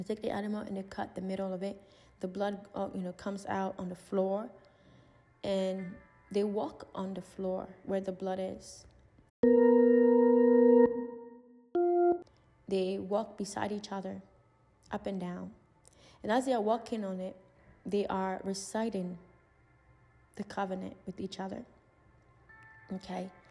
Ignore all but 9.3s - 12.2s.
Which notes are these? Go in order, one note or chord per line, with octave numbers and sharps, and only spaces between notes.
B3 A#4
F4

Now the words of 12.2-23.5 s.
They walk beside each other, up and down. And as they are walking on it, they are reciting the covenant with each other. Okay?